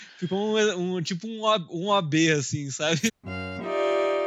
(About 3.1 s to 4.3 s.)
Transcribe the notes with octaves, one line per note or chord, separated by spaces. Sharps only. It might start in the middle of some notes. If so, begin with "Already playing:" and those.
F#2 F5
D#4 F4 G4 D5 E5